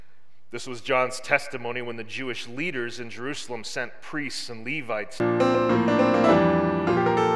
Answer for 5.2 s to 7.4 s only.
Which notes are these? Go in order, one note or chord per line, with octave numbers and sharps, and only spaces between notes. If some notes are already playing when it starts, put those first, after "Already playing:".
Already playing: A#2 F3 D4
C4
C4
A2 F3 A#3
D4
C4
A#3
E4
F2 E3 G3 D4
A#2 F3 F4
G4
A#4
A4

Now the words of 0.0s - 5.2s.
this was John's testimony when the Jewish leaders in Jerusalem sent priests and Levites